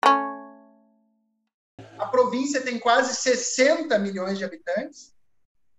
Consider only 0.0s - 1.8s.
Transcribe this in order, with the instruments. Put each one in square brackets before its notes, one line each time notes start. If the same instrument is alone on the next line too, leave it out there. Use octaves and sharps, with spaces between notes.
[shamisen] A3 C#4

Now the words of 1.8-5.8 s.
A província tem quase 60 milhões de habitantes,